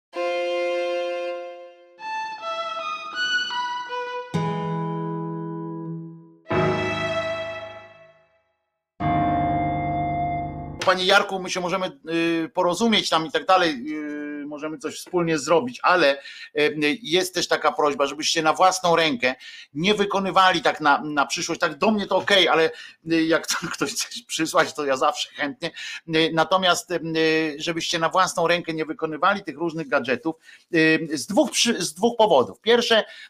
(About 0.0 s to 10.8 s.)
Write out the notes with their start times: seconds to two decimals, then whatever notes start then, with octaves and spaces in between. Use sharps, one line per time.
0.14 F4 C5
2.00 A5
2.41 E5
2.81 D#6
3.14 F#6
3.53 B5
3.89 B4
4.34 E3 G#3
6.50 G#1 D#2 F#3 E5
9.00 G1 D#2 C4 F5